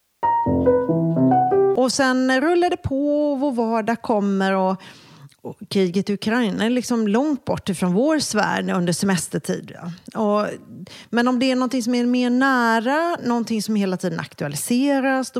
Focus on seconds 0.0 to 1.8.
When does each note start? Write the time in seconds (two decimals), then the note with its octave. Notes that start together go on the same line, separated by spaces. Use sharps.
0.23 A#5
0.46 F1
0.66 B4
0.89 E3
1.16 C3
1.31 F#5
1.51 G4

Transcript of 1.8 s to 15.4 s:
Och sen rullar det på, vår vardag kommer och, och kriget i Ukraina är liksom långt bort ifrån vår sfär under semestertid. Ja. Och, men om det är någonting som är mer nära, någonting som hela tiden aktualiseras, då